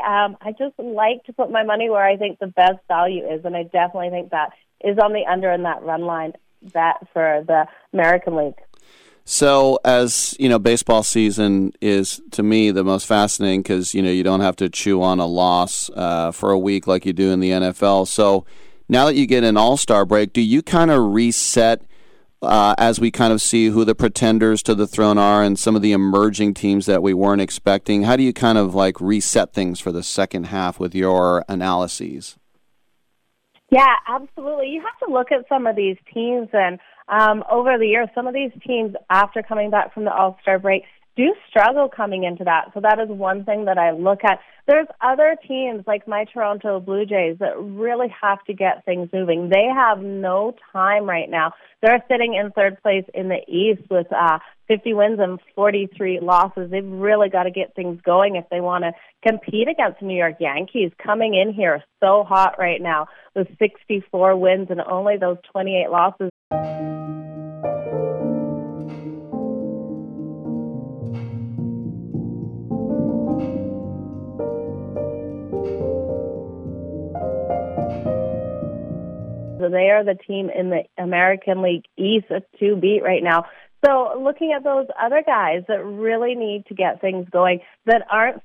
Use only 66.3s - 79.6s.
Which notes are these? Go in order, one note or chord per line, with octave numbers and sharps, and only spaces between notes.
D#2 D#5 G5
D#3
D#3
D#3
D#3 D5 F5
A#4
D#2 A4 C5
D#3 A#3 D4
D#2
D#3
D#3
G3 A3 C4
D#3
D#3
D#3
D#3 A#3
C3
A#2
A#2
F3 A#3
A#1
A#1
A#1
A#1 A3 C4
A#3 D4
F3
A#3 D4
G1 C4 D#4
G2
G1
G1
D3 A#4 D5
G1
G1 A#4 D5
D3
F2 G4 A#4
F2 A4 C5
F2 A#4 D5
F2
F2
D#3
F5
G3 C5 D#5
F2 D5 F5
A#1 D5 F5
A#1 C5 D#5
A#1
A#1
F3
A#2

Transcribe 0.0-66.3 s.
Um, I just like to put my money where I think the best value is, and I definitely think that is on the under in that run line bet for the American League. So, as you know, baseball season is to me the most fascinating because you know you don't have to chew on a loss uh, for a week like you do in the NFL. So, now that you get an All Star break, do you kind of reset uh, as we kind of see who the pretenders to the throne are and some of the emerging teams that we weren't expecting? How do you kind of like reset things for the second half with your analyses? Yeah, absolutely. You have to look at some of these teams and um, over the years, some of these teams, after coming back from the All Star break, do struggle coming into that. So that is one thing that I look at. There's other teams like my Toronto Blue Jays that really have to get things moving. They have no time right now. They're sitting in third place in the East with uh, 50 wins and 43 losses. They've really got to get things going if they want to compete against the New York Yankees coming in here so hot right now with 64 wins and only those 28 losses.